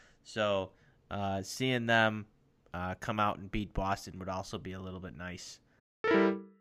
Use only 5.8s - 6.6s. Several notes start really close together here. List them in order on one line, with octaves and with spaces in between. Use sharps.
A4 A#4 E4 G3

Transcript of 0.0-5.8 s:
So uh, seeing them uh, come out and beat Boston would also be a little bit nice